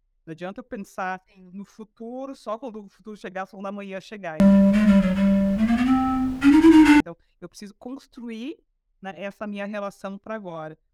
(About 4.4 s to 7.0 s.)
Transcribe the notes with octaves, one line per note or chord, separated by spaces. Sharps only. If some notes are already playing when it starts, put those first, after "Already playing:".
Already playing: G3
G#3
G3
F#3
G3
A3
A#3
B3
C4
C#4
D#4
E4
D#4
D4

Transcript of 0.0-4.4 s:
Não adianta eu pensar Sim. no futuro só quando o futuro chegar, só quando amanhã chegar.